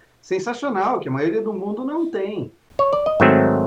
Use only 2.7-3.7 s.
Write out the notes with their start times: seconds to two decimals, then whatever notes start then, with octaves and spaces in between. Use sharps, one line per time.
2.79 C#5
2.93 D5
3.06 D#5
3.20 G#2 D#3 F#3 A3 C4 E5